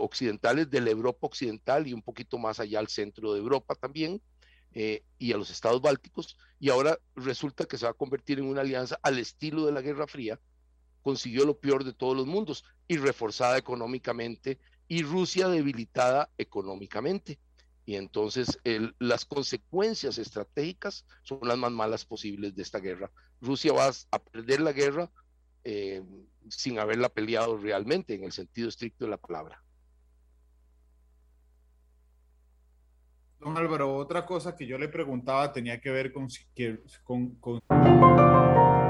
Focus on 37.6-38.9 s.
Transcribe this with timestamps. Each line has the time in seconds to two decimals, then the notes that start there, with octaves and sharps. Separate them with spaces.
37.70 F1 E2 D3
37.85 F4 F5
38.02 C5 C6
38.18 D5 D6
38.34 C5 C6
38.55 A#4 A#5